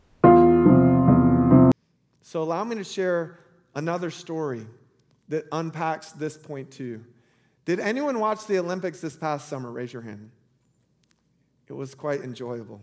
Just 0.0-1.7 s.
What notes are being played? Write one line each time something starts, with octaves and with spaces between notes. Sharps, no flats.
E2 F4
C3 F3
E2
C3 F3